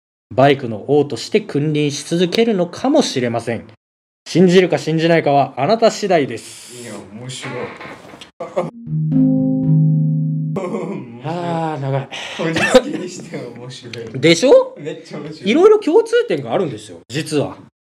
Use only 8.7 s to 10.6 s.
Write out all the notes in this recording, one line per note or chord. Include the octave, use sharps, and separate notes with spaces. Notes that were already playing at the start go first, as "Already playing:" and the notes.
Already playing: A#3
D#3
G#3 C4
C3
D#3
A#3